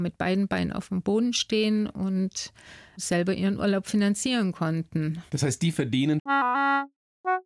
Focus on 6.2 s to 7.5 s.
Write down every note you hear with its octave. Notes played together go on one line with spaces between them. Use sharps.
C#4
B3
C#4
F#4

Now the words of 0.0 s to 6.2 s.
mit beiden Beinen auf dem Boden stehen und selber ihren Urlaub finanzieren konnten. Das heißt, die verdienen